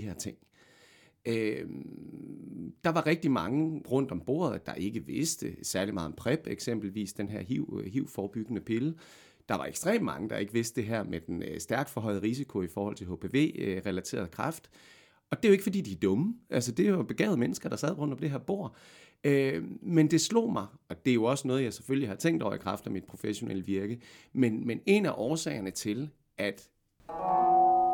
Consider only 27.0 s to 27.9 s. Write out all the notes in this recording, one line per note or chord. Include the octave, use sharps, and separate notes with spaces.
E3
F#3
F3
B3